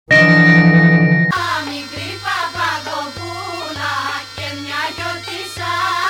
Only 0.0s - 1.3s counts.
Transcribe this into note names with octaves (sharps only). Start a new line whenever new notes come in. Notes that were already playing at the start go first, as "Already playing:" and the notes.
D3 E3 F3 D#5 A#6 D7